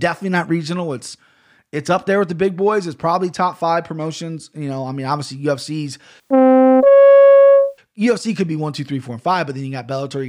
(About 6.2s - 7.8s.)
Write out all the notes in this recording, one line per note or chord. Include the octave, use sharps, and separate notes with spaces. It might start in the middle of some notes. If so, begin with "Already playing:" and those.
C4
C#5